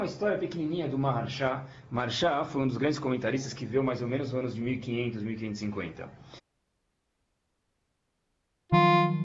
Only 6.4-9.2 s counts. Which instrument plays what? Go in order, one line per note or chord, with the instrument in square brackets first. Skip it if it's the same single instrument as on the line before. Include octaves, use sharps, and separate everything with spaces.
[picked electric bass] D#3 F3 F#3 [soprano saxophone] F4